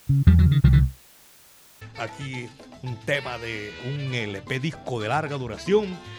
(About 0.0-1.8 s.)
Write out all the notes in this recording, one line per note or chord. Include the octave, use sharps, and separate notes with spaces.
C#3
E2 F3 G3
E3 F#3
C#3
D#3
C2 D#3 F3
D3 E3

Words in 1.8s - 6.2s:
aquí un tema de un LP disco de larga duración